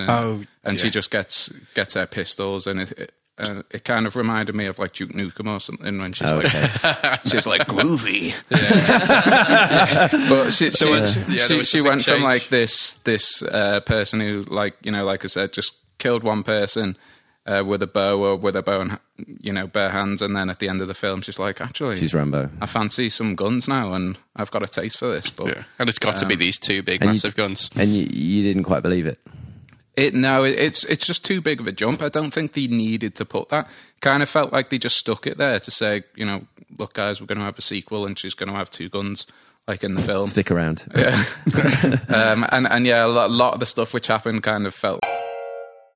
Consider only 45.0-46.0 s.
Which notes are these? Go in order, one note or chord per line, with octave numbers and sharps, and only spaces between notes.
A#4 C#5 E5 F5 G5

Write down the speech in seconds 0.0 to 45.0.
And, Oh, and she just gets gets her pistols and it. it uh, it kind of reminded me of like Duke Nukem or something when she's like she's like groovy. but she she, was- yeah, she, was she a big went from like this this uh, person who like you know like I said just killed one person uh, with a bow or with a bow and you know bare hands, and then at the end of the film she's like actually She's Rambo. I fancy some guns now, and I've got a taste for this. But Yeah, and it's got to be these two big And you- massive guns. And you, you didn't quite believe it. It no, it, it's it's just too big of a jump. I don't think they needed to put that. Kind of felt like they just stuck it there to say, you know, look, guys, we're going to have a sequel, and she's going to have two guns, like in the film. Stick around. um, and and yeah, a lot, lot of the stuff which happened kind of felt